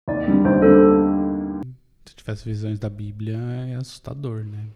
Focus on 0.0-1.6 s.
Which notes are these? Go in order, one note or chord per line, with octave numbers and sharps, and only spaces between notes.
D#2 D5
D3 G3 D4
D#2 C5
D3 G3 D4 A4